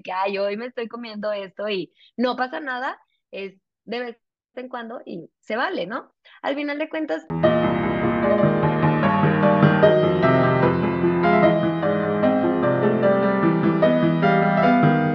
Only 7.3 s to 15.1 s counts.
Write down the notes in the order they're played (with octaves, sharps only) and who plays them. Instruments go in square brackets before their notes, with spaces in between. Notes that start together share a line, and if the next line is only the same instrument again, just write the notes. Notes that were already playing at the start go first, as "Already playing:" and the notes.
Already playing: [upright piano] E2
A#2 D#5
C2
C2
A#2
G#3 D5
D#5
D5
D#3
D#2
D#2
G2 C#5
D#3
G2 D5
D#3
F#3 D#5
F2
C3 E5
C3
F2 B4
F2
F3
G#3 F5
E5
E3 D#5
E3
G#2 D5
G#2
C4 D#5
F3
C3 D5
A3
G3 D5
G3
E3
E3
B3 D#5
E3
G3 F5
G3
E5
B3 F5
D#3